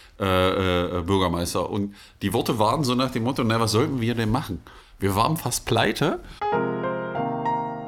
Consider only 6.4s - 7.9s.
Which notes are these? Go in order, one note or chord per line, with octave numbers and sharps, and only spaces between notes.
G#4
C3 F3 G#3 A#4
C5
C3 D#3 A#3 F5
A#5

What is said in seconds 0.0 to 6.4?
äh, äh, Bürgermeister. Und die Worte waren so nach dem Motto, na, was sollten wir denn machen? Wir waren fast pleite